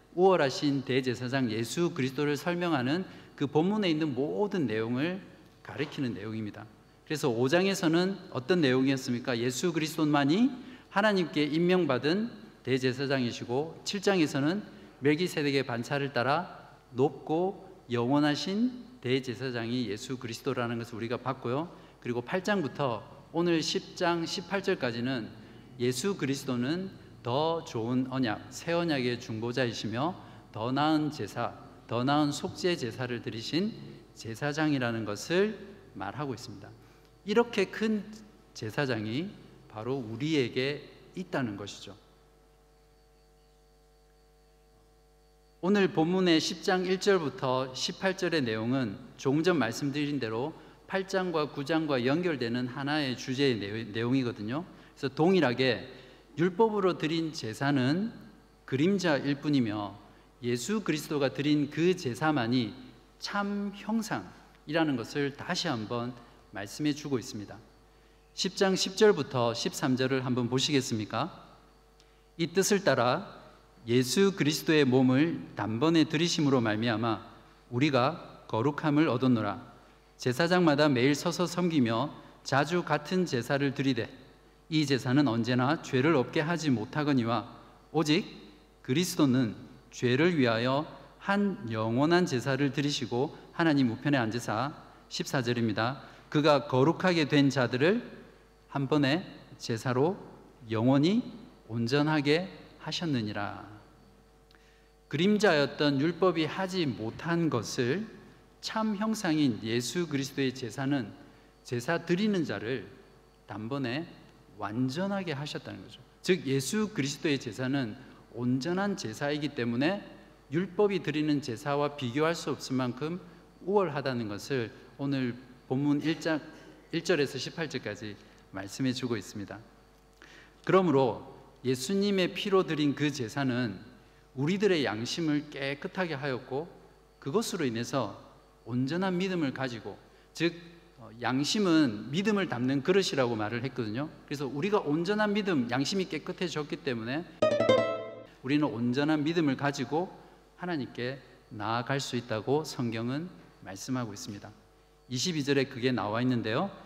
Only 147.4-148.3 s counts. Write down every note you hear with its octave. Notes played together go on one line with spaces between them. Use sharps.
D#5
D5
E5
C5
E5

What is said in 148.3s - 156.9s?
우리는 온전한 믿음을 가지고 하나님께 나아갈 수 있다고 성경은 말씀하고 있습니다. 22절에 그게 나와 있는데요.